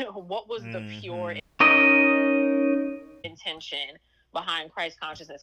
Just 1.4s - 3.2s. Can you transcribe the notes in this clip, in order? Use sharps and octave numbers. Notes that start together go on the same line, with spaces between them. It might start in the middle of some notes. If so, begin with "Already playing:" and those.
C#4 D#4 A#4 D#5